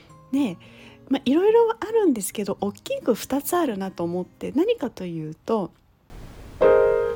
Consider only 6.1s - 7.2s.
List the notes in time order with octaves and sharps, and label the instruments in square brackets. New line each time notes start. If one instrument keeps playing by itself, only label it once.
[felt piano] G#4 A#4 C5 D#5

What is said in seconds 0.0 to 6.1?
ね まあいろいろあるんですけど大きく2つあるなと思って何かというと